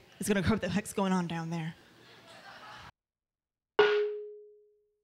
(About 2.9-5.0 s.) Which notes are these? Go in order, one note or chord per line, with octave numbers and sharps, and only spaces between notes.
G#4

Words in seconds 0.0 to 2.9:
is gonna cover what the heck's going on down there.